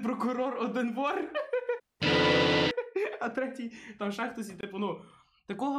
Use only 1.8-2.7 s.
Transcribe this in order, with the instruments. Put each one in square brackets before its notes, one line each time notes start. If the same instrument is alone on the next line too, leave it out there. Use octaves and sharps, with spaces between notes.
[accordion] F2 [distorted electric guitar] D#3 D4 [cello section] B3 B4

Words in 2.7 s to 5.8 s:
а третій там ще хтось, і типу, ну. Такого